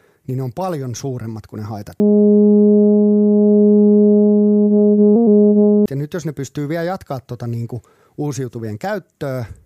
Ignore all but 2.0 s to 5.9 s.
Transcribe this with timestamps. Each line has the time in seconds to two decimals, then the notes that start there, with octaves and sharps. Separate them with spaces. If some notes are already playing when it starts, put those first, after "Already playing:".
Already playing: G#3
4.70 G#3
4.97 G#3
5.16 A#3
5.27 G#3
5.55 G#3